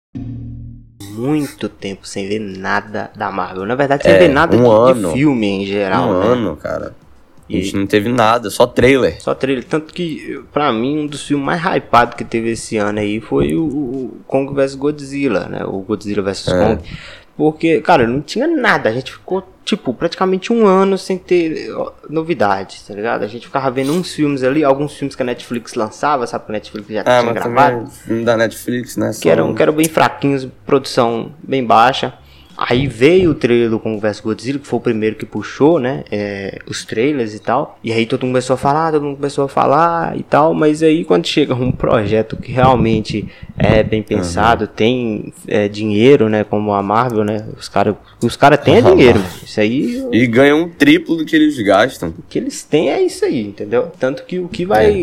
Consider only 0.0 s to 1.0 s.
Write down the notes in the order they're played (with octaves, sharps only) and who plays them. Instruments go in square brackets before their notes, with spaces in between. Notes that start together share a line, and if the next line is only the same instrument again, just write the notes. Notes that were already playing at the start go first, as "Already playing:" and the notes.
[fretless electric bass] D1 A#2 A#3 C#4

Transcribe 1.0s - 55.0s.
muito tempo sem ver nada da Marvel. Na verdade, sem É, ver nada um de, ano. de filme em geral, um né? ano, cara. A E- gente não teve nada, só trailer. Só trailer. Tanto que, pra mim, um dos filmes mais hypados que teve esse ano aí foi o, o Kong vs Godzilla, né? O Godzilla vs É. Kong. Porque, cara, não tinha nada. A gente ficou, tipo, praticamente um ano sem ter novidades, tá ligado? A gente ficava vendo uns filmes ali, alguns filmes que a Netflix lançava, sabe? Que a Netflix já ah, tinha gravado. Filme da Netflix, né? Que eram, que eram bem fraquinhos, produção bem baixa. Aí veio o trailer do Kong vs Godzilla, que foi o primeiro que puxou, né? É, os trailers e tal. E aí todo mundo começou a falar, todo mundo começou a falar e tal. Mas aí quando chega um projeto que realmente é bem pensado, uhum. tem é, dinheiro, né? Como a Marvel, né? Os caras os cara têm uhum. dinheiro, Isso aí. E ganham um triplo do que eles gastam. O que eles têm é isso aí, entendeu? Tanto que o que vai.